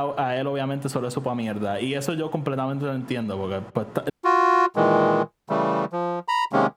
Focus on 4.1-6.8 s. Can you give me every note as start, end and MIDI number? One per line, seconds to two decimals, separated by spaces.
4.24 4.66 65
4.24 4.66 66
4.76 5.22 46
4.76 5.22 51
4.76 5.22 52
4.76 5.22 56
5.49 5.85 49
5.49 5.85 52
5.49 5.85 55
5.49 5.85 57
5.92 6.19 53
6.28 6.44 82
6.28 6.44 83
6.53 6.67 48
6.53 6.67 51
6.53 6.67 56
6.53 6.67 58
6.53 6.67 61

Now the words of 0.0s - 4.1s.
a, él obviamente solo supo a mierda, y eso yo completamente lo entiendo, porque pues,